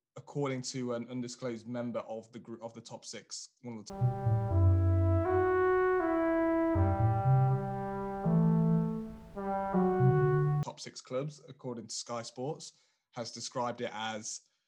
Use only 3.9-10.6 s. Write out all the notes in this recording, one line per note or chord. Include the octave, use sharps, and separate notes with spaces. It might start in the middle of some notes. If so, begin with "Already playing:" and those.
Already playing: G3
B2
A2
F#2 E4
F#4
E4
F#2 G3
A2
C3
G3
E3 A3
G3
F#3 F#4
C3
D3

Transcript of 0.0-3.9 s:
according to an undisclosed member of the group of the top six, one of the